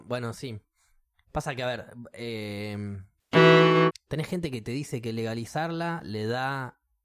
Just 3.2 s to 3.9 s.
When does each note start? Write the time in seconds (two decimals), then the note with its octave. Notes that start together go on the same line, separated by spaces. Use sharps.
3.33 B2 E3 A3 D#4 F#4